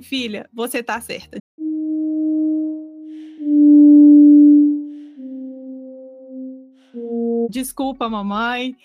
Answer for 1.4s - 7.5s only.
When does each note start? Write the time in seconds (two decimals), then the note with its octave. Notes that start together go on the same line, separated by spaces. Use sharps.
1.61 D#4
3.40 D4
5.18 C4
6.97 A#3